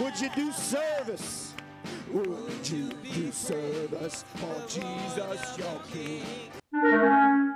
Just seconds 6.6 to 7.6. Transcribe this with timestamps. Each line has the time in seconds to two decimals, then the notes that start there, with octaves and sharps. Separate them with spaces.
6.73 D4
6.83 A#4
6.92 A3
7.02 C#4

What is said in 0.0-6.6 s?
Would you do service? Would you do service for oh, Jesus, your King?